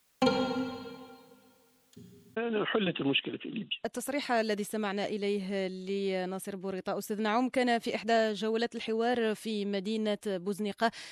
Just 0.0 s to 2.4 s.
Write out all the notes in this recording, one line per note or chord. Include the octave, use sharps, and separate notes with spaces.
C4 A#4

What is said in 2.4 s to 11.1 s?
حلت المشكلة في ليبيا. التصريح الذي استمعنا إليه لناصر بوريطه أستاذ نعوم كان في إحدى جولات الحوار في مدينة بوزنيقة